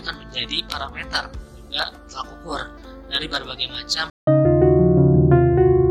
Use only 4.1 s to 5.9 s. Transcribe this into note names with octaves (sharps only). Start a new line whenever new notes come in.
C#3 D#4 D#5
D#2 F4
D#2 F#4
F3
C#3
D#2
C3 F4
C2
F#4